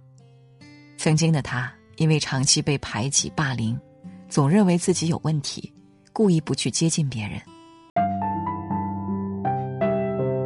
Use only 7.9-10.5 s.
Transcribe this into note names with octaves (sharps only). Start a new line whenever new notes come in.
G2 F5
A5
E3
B5
G2 A5
G3
C3 G5
G3 E5
C3